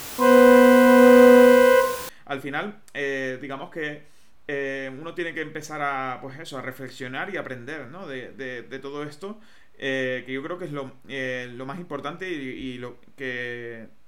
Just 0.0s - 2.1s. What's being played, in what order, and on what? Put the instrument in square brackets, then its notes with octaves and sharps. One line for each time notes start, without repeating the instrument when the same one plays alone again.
[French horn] B3 [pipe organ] B4 C5